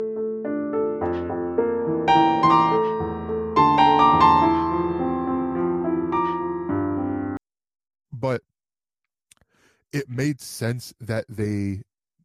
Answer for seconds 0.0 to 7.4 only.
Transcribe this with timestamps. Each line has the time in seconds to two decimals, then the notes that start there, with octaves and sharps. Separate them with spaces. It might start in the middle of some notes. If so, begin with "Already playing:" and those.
Already playing: A3
0.16 A3
0.45 D4
0.73 A4
1.01 F2
1.29 F2
1.58 A#3
1.87 E3
2.08 G5 A#5
2.15 E3
2.43 E3 C6
2.50 A#5 D6
2.71 A3
3.00 E2
3.29 A3
3.56 D3 A5 C6
3.78 G5 A#5
3.85 A3
3.99 A#5 D6
4.13 E2
4.20 A5 C6
4.42 E4
4.71 F3
4.99 C4
5.27 C4
5.55 F3
5.84 E4
6.12 F3 A#5 D6
6.40 F3
6.69 G2
6.97 C4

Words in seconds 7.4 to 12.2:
but it made sense that they